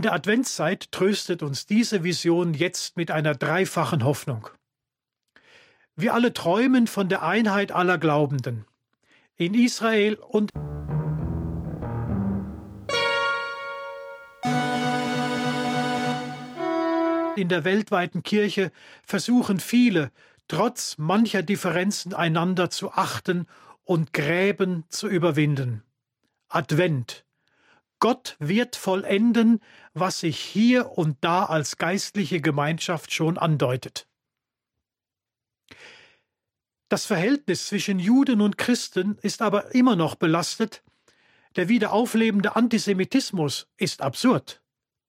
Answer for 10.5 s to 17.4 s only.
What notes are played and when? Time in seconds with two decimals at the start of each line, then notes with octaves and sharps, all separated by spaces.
10.56 D2
10.89 D2 D#3
11.18 B1 E2
11.64 D1
11.81 D#1 A#2
12.07 D#2 G#2 G3
12.89 A#4 C#5
14.43 D3 B3 F#5
16.58 E4 F#4